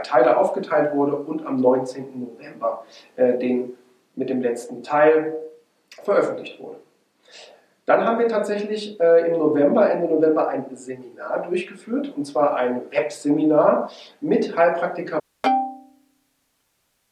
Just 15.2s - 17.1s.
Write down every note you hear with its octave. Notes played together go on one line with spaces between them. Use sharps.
C4 D4 G5